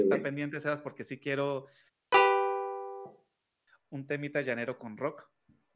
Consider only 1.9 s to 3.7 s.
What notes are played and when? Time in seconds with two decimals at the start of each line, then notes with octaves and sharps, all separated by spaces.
2.12 G4 B4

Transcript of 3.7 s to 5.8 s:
un temita llanero con rock.